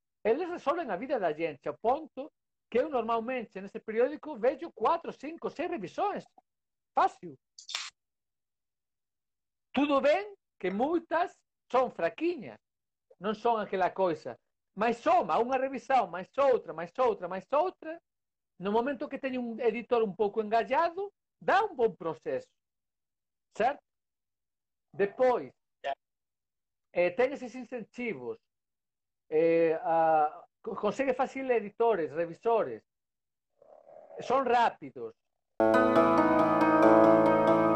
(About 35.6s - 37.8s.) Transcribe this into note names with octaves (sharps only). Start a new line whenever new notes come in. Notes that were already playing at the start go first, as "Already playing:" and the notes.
Already playing: A2
B3
E3
D#4
E3
D#4
A2
E3
D#4
E3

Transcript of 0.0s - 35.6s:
eles resolvem a vida da gente, ao ponto que eu normalmente nesse periódico vejo quatro, cinco, seis revisões. Fácil. Tudo bem que muitas são fraquinhas, não são aquela coisa. Mas soma uma revisão, mais outra, mais outra, mais outra. No momento que tem um editor um pouco engajado, dá um bom processo. Certo? Depois, tem esses incentivos. É, a, consegue fazer editores, revisores. São rápidos.